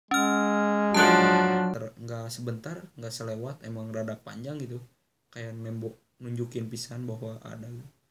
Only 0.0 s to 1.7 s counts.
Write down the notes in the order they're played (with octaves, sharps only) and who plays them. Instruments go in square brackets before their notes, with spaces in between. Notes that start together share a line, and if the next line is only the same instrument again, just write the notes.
[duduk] G#3 [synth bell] C#4 F6
[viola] F3 D4 [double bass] F#3 [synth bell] A5 F#6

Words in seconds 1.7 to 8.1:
ter nggak sebentar nggak selewat emang rada panjang gitu. Kayak membo nunjukin pisan bahwa ada.